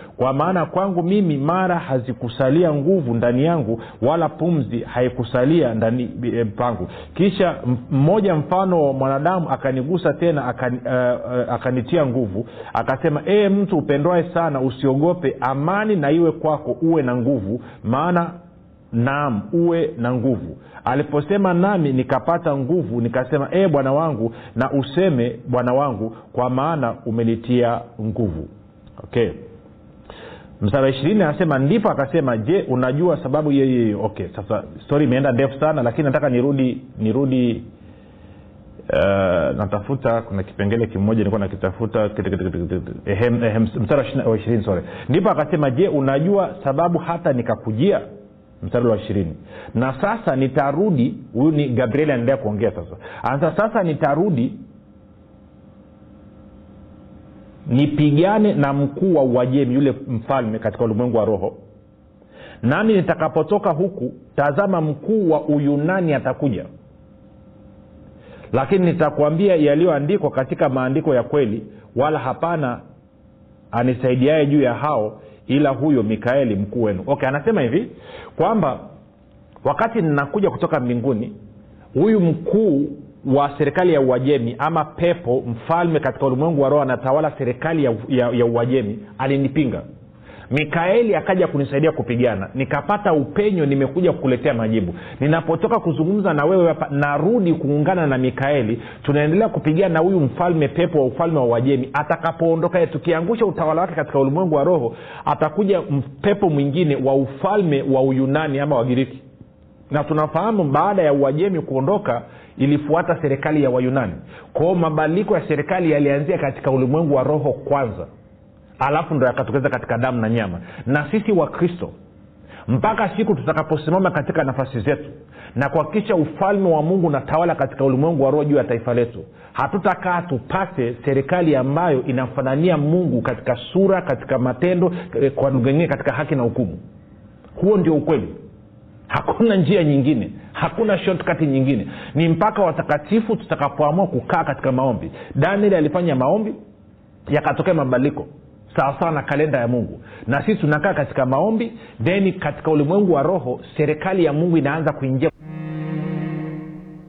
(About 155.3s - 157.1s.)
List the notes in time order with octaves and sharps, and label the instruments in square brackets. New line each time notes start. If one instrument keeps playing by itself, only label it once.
[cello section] D#3 F3 F#3